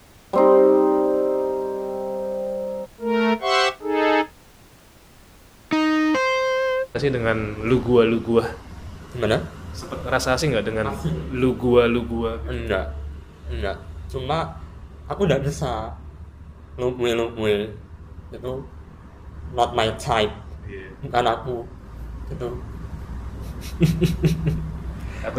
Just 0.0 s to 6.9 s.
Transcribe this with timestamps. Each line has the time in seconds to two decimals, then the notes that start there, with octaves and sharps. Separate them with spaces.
0.33 G3 C4 D#4
3.00 A3 A#4
3.42 G4 C5 E5 F#5 C6 C#6
3.82 D#4 G#4 A4
5.73 D#4
6.14 C5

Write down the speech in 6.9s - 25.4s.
nggak sih dengan lu gua lu gua gimana? Sempat ngerasa asing nggak dengan Asing. lu gua lu gua enggak. Enggak. Cuma aku nggak bisa. Lumwe lumwe itu not my type. Bukan aku. Gitu. Aku